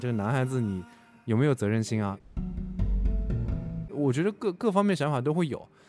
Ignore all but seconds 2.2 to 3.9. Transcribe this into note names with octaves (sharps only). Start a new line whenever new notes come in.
F#3
F#3
G1
A3
A#1
D#3 E3